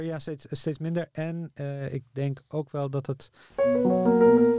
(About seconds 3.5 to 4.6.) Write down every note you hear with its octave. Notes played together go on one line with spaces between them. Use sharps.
C#5
B2
B4
F#3
C#5
A#3 A#4
A#4
B2
A#4